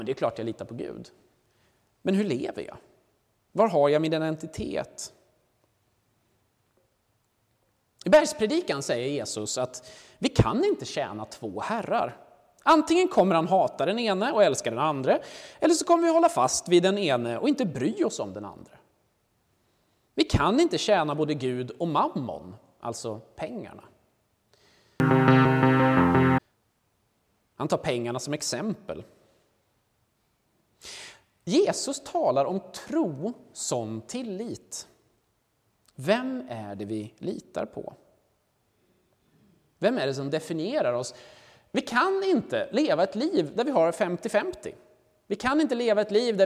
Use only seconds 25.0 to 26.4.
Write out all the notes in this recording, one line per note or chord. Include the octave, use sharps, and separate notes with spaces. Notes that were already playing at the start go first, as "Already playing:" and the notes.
Already playing: C3 D#3
C3
C3
C3
C3
C4
F2
C3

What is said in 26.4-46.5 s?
Han tar pengarna som exempel. Jesus talar om tro som tillit. Vem är det vi litar på? Vem är det som definierar oss? Vi kan inte leva ett liv där vi har 50-50. Vi kan inte leva ett liv där